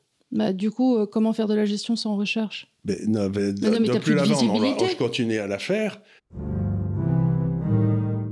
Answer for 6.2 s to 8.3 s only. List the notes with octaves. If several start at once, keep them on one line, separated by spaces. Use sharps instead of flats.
G1 D2 G2 F3
C2 C3 E3 B3
A2 D#3 G3